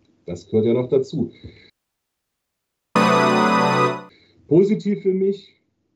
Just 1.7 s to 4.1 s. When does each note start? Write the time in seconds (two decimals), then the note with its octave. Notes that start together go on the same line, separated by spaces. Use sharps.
2.95 C3 F#3 A3 D4 B4 D#6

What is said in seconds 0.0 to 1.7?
Das gehört ja noch dazu.